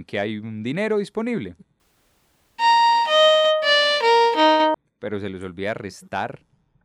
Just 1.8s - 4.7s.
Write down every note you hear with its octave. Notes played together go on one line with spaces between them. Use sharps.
A#5
D#5
D5
A#4
D#4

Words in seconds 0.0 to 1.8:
que hay un dinero disponible,